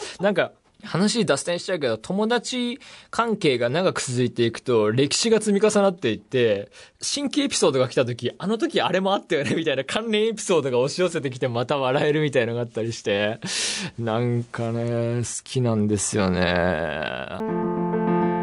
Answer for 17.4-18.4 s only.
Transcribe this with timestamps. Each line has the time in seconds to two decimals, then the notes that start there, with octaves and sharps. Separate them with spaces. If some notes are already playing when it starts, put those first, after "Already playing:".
Already playing: A3
17.48 F3
17.63 F3
17.77 F3
17.93 A3
18.07 F3
18.22 F3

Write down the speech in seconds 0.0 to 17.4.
なんか、話脱線しちゃうけど、友達関係が長く続いていくと、歴史が積み重なっていって、新規エピソードが来た時、あの時あれもあったよね、 みたいな関連エピソードが押し寄せてきて、また笑えるみたいなのがあったりして、なんかね、好きなんですよね。